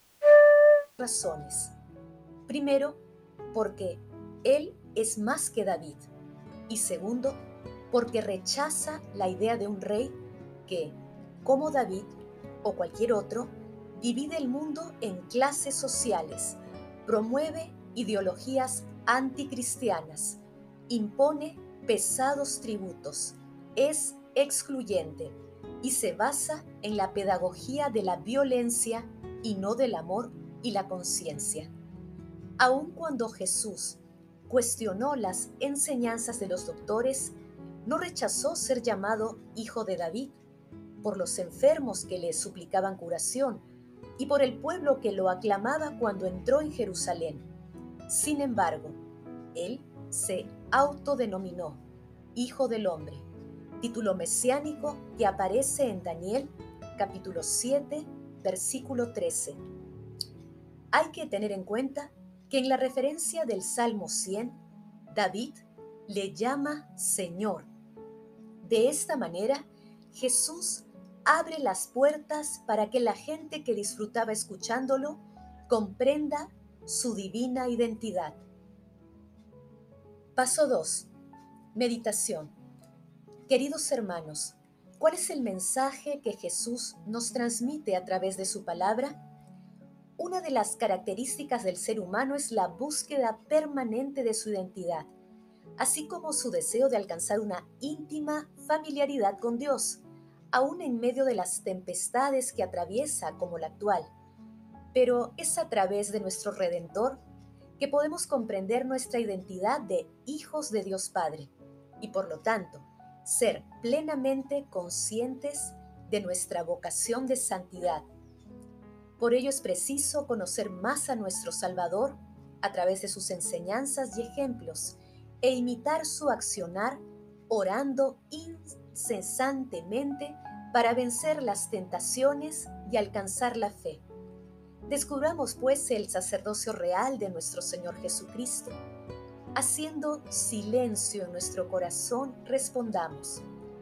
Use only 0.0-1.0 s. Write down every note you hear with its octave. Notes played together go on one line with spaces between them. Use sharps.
D5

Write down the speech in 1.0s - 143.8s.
razones. Primero, porque él es más que David. Y segundo, porque rechaza la idea de un rey que, como David o cualquier otro, divide el mundo en clases sociales, promueve ideologías anticristianas, impone pesados tributos, es excluyente y se basa en la pedagogía de la violencia y no del amor y la conciencia. Aun cuando Jesús cuestionó las enseñanzas de los doctores, no rechazó ser llamado hijo de David por los enfermos que le suplicaban curación y por el pueblo que lo aclamaba cuando entró en Jerusalén. Sin embargo, él se autodenominó Hijo del Hombre, título mesiánico que aparece en Daniel capítulo 7, versículo 13. Hay que tener en cuenta que en la referencia del Salmo 100, David le llama Señor. De esta manera, Jesús abre las puertas para que la gente que disfrutaba escuchándolo comprenda su divina identidad. Paso 2. Meditación. Queridos hermanos, ¿cuál es el mensaje que Jesús nos transmite a través de su palabra? Una de las características del ser humano es la búsqueda permanente de su identidad, así como su deseo de alcanzar una íntima familiaridad con Dios, aún en medio de las tempestades que atraviesa como la actual. Pero es a través de nuestro Redentor que podemos comprender nuestra identidad de hijos de Dios Padre y por lo tanto ser plenamente conscientes de nuestra vocación de santidad. Por ello es preciso conocer más a nuestro Salvador a través de sus enseñanzas y ejemplos e imitar su accionar orando incesantemente para vencer las tentaciones y alcanzar la fe. Descubramos pues el sacerdocio real de nuestro Señor Jesucristo. Haciendo silencio en nuestro corazón, respondamos.